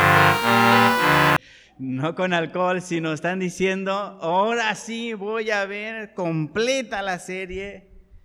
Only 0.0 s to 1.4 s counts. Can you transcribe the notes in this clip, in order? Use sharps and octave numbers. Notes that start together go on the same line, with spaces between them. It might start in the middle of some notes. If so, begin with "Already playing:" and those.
Already playing: G2 D3 F3
A#4
A#2 G3
B4
D#2 D3 F3